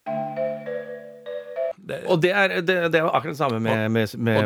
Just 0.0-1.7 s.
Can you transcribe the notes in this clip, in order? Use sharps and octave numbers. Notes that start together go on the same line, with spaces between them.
D3 A3 D4 E5 G5
C5 E5
B4 D5
B4 D5
C5 E5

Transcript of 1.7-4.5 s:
Det, Og det er, det, det er jo akkurat det samme med, med, med og